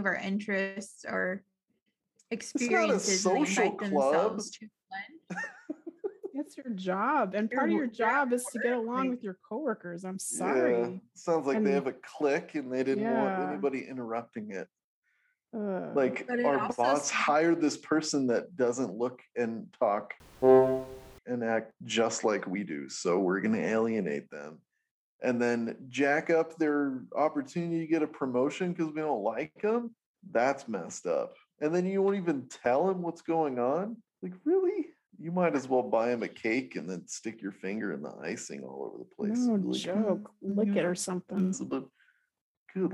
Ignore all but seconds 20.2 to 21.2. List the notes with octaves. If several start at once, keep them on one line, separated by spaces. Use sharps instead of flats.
C3